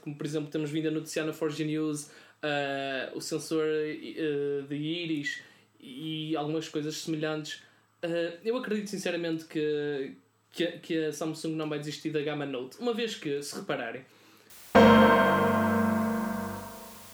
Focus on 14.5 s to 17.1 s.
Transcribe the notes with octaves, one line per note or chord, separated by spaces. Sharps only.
G1 A3 A#4 C5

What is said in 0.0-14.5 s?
como por exemplo temos vindo a noticiar na Forge News uh, o sensor uh, de íris e algumas coisas semelhantes. Uh, eu acredito sinceramente que, que, que, a Samsung não vai desistir da gama Note, uma vez que, se repararem,